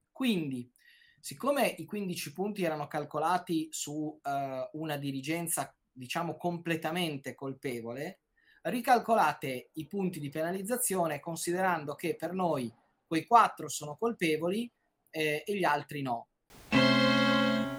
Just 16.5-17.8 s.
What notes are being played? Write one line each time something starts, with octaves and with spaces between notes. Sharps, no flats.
C3 A3 C#4 C5 B6 E7